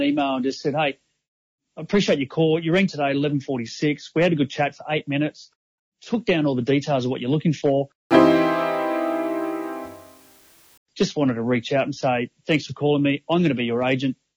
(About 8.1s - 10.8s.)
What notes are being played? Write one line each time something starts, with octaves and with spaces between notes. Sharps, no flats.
E3 C4 D#4 E4 G4 C5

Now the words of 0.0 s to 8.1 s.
email and just said, Hey, appreciate your call. You rang today 1146. We had a good chat for eight minutes. Took down all the details of what you're looking for